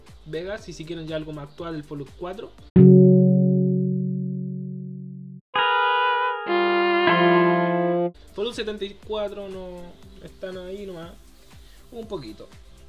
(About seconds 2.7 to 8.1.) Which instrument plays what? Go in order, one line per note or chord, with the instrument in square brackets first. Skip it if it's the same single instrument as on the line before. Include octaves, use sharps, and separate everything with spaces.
[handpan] C#3 F#3
[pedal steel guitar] G#4 A#4 [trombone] B4
[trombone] G3 [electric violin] F4
[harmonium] F3 [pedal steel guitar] E4 A4 C6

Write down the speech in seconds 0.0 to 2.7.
Vegas. Y si quieren ya algo más actual, el Fallout 4.